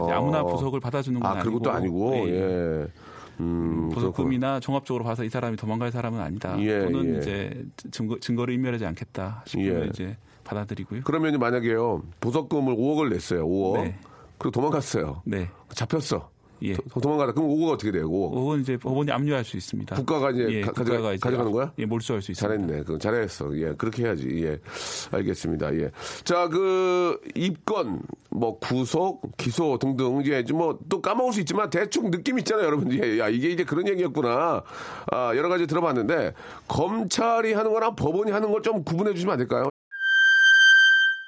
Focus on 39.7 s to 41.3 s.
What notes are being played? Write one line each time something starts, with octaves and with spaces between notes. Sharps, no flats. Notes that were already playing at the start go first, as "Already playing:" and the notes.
G6